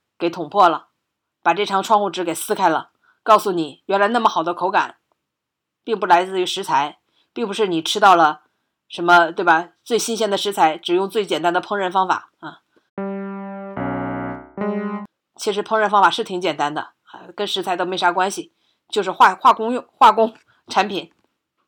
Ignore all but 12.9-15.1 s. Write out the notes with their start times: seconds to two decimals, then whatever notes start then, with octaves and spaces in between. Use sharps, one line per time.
12.98 G3
13.77 B1 C#4
14.57 G3 G#3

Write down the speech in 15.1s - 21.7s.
其实烹饪方法是挺简单的，跟食材都没啥关系，就是化化工用化工产品。